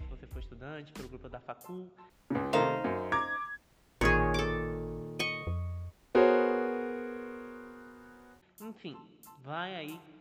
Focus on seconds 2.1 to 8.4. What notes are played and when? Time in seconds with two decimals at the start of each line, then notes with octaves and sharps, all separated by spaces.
2.30 C#2 C#3
2.53 C3 D#3 A3 D#4 C5 F5
2.84 F#2
3.12 A#5 D6 G#6
4.01 A1 A#2 D#3 G#4 C#5
4.34 A4 D6
5.19 D#5 C#6
5.47 F2
6.15 B3 F#4 G#4 A#4 C5 C#5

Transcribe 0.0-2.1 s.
se você for estudante, para o grupo da facul,